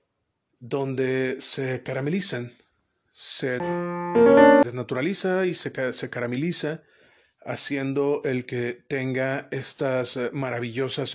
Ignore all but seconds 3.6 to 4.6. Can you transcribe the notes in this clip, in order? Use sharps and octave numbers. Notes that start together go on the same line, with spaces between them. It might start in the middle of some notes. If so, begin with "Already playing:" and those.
Already playing: F3
A#3
C#4
D4